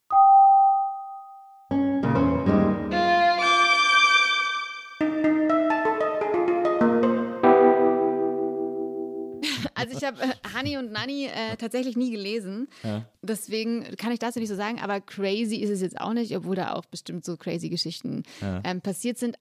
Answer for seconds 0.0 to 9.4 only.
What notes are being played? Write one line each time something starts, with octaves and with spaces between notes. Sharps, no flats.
G5 D#6
C#4
A#2 C#3
E2 C#4 C5
D#2 G#2 G3 G#3
F4
D6 G6
D#4
D#4
E5
A5
A4
D#5
G#4
F4
F4
D#5
A#3
C5
B3 E4 G4